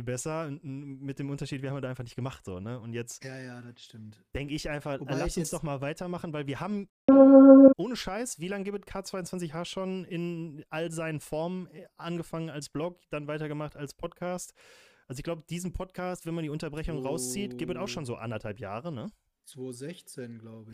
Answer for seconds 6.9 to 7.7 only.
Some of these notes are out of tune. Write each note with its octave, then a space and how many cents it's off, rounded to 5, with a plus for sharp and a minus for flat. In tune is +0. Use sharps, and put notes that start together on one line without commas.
C#4 -40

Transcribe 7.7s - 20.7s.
ohne Scheiß, wie lange gibt K22H schon in all seinen Formen äh, angefangen als Blog, dann weitergemacht als Podcast? Also ich glaube, diesen Podcast, wenn man die Unterbrechung oh. rauszieht, gibt es auch schon so anderthalb Jahre, ne? 2016, glaube